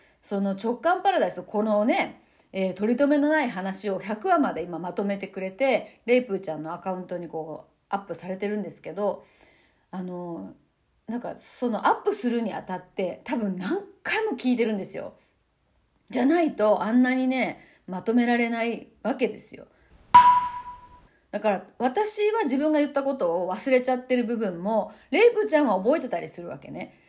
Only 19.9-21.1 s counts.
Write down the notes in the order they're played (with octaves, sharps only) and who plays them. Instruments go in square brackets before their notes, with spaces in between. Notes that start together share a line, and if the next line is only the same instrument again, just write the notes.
[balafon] B5